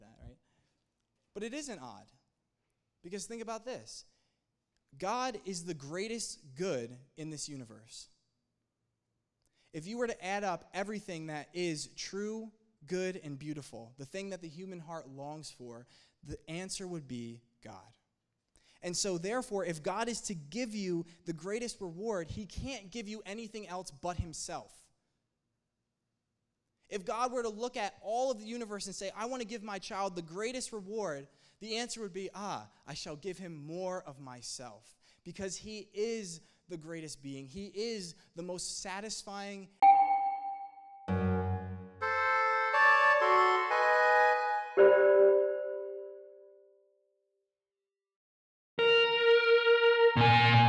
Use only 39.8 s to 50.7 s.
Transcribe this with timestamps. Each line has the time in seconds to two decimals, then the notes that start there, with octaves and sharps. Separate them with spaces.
39.82 G5
41.08 F#2
42.01 A4 C5
42.73 C#5 D5 A5
43.21 F#4 A4 C6
43.70 B4 D#5 G#5
44.77 G4 A#4 C5 D5 G5 B5
48.79 A#4
50.17 A#2 G#5